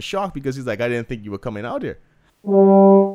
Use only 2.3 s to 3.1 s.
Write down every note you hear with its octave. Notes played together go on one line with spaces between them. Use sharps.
G3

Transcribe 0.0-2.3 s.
shock because he's like, "I didn't think you were coming out here."